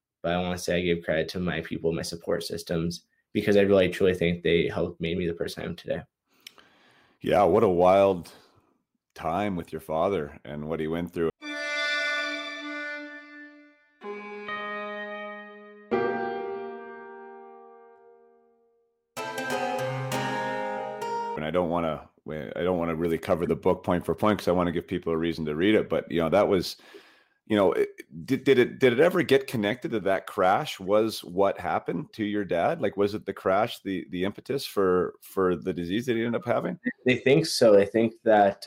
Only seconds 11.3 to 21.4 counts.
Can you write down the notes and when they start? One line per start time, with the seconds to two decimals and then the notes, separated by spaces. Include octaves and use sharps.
11.44 D4 E5 D6
12.60 D4
14.01 G#3
14.48 D#5
15.91 A#3 G4
19.17 C4 E4 A4
19.38 C4
19.50 B3 G#4 A4 C5
19.79 C3
20.12 G#3 C4 E4 A#4
21.02 A#4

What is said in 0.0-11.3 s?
but I want to say I give credit to my people, my support systems, because I really truly think they helped made me the person I am today. Yeah, what a wild time with your father and what he went through.